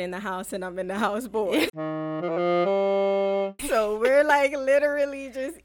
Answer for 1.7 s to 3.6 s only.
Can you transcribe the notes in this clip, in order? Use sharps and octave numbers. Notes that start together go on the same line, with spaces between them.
D#3
F3
E3
F3
G3